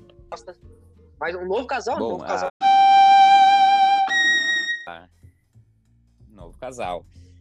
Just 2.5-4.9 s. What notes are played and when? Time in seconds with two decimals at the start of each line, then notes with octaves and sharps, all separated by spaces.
2.62 G5
4.10 A#6